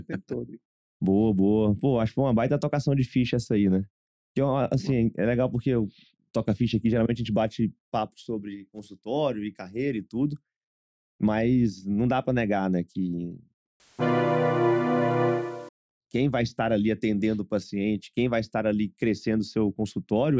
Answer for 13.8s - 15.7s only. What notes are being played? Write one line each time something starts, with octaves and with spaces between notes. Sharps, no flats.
B2 D#3 F4 B4 D5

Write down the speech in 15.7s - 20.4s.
quem vai estar ali atendendo o paciente, quem vai estar ali crescendo o seu consultório